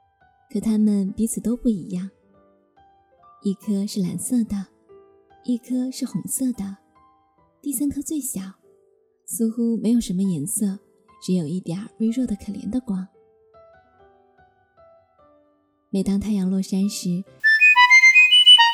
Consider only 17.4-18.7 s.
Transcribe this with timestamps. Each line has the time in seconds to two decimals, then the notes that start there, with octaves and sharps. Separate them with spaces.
17.44 A6
17.60 D#7
17.76 B5
17.90 C7
18.02 C7
18.14 D#7
18.31 F#7
18.46 F#7
18.59 A#5